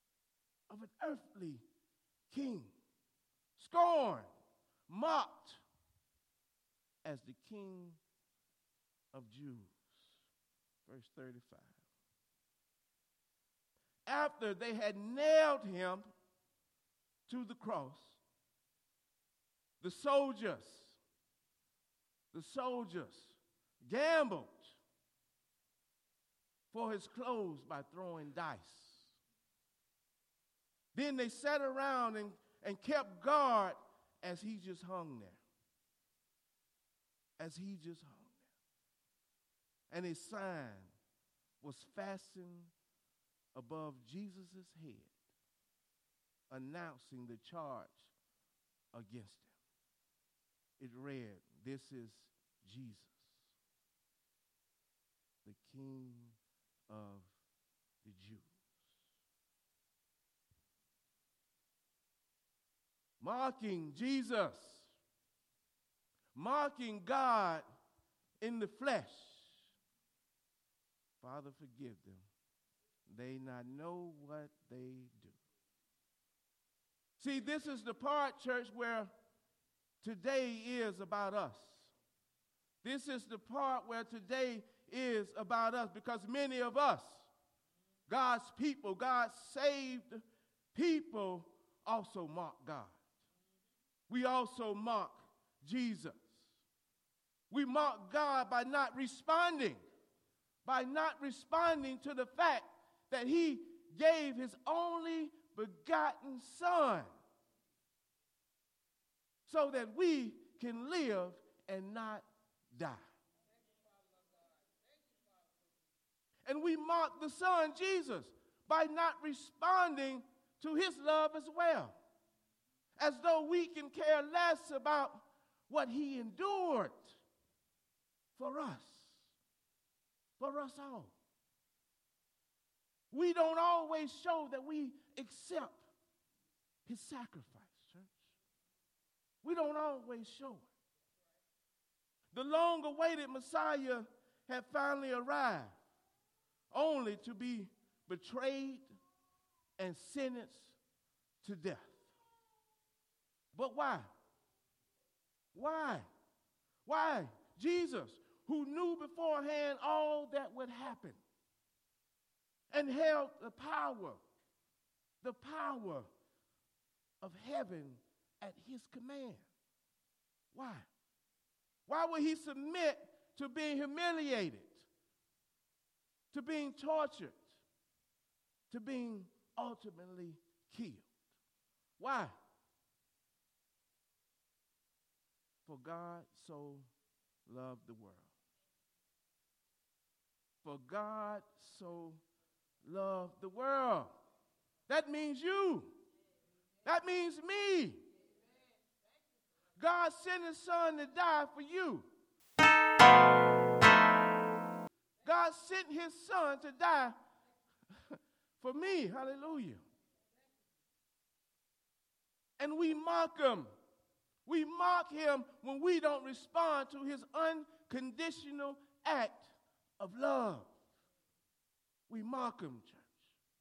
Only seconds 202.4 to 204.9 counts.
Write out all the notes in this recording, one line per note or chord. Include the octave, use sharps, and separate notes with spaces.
D#4 A4
B2 F3 A3 B3 F4
F3 A3 D#4 E4